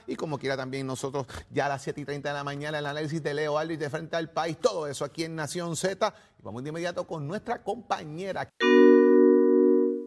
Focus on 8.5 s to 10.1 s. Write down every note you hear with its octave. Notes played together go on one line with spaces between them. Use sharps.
B3 D4 F#4 A#4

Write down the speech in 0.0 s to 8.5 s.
Y como quiera también nosotros, ya a las 7 y 30 de la mañana, el análisis de Leo Aldrich de frente al país. Todo eso aquí en Nación Z. Y vamos de inmediato con nuestra compañera